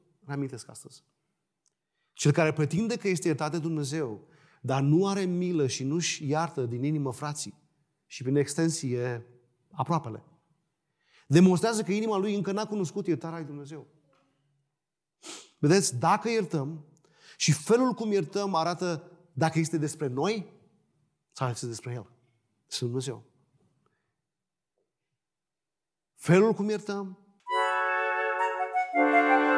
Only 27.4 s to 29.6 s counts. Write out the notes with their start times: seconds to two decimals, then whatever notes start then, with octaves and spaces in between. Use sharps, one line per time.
27.49 F#4 A4 C#5 B5
28.40 A#5
28.58 F#5
28.75 F#5
28.94 D4 F#4 A4 C5 F5
29.12 F5
29.30 G5